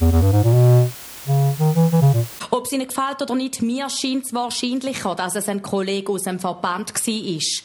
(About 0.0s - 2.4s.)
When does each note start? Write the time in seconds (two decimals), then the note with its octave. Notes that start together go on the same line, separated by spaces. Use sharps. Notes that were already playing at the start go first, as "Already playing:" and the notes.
0.01 E2
0.11 E2
0.22 G2
0.32 G#2
0.43 A#2
0.53 B2
1.27 C#3
1.59 D#3
1.75 E3
1.92 E3
2.02 C#3
2.13 A#2